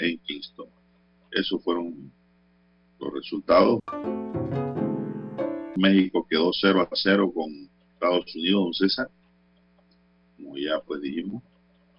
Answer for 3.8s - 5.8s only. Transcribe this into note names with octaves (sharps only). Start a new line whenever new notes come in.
D4 D6
A3 C4 F#4
D2 A2 C3
C#3 B3 G#4
B2 D3 E3 G#3 A3 C4
D4 E4 C5 C#5